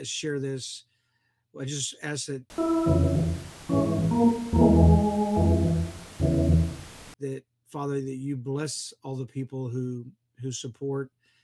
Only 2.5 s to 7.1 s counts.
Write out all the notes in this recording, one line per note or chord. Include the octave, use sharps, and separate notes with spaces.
E4
F2 C#3 E3
G#2 E3 C#4
A#3
E2 E3 A#3
G#3
G#3
F2 E3
E2 C#3 E3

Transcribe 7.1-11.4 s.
that Father that you bless all the people who who support